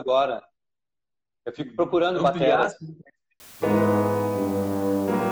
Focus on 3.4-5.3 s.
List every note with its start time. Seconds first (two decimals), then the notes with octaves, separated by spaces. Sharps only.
3.62 G#2 E3 G#3 B3 D#4
4.35 G2
5.08 A2 F#3 A#3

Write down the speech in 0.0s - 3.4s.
agora. Eu fico procurando bateras.